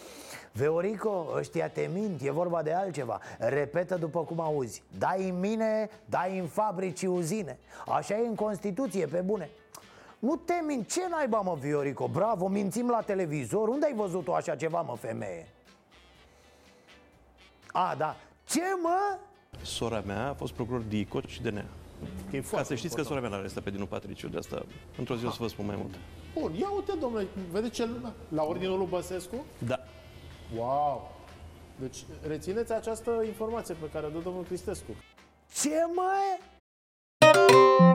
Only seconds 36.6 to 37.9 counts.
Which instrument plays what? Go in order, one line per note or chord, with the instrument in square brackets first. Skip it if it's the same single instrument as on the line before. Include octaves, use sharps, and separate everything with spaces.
[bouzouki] D#4
[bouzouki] F4 [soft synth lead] G4
[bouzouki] B3 C4
[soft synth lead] F3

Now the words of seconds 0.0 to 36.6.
Veorico, ăștia te mint, e vorba de altceva. Repetă după cum auzi. Dai în mine, dai în fabrici uzine. Așa e în Constituție, pe bune. Nu te mint, ce naiba mă, Viorico? Bravo, mințim la televizor. Unde ai văzut-o așa ceva, mă, femeie? A, da, ce mă? Sora mea a fost procuror DICOT și DNA. E Ca să știți că sora mea l-a arestat pe Dinu Patriciu, de asta într-o zi o să vă spun mai multe. Bun, ia uite, domnule, vedeți ce lumea? La ordinul lui Băsescu? Da. Wow! Deci, rețineți această informație pe care o dă domnul Cristescu. Ce mă?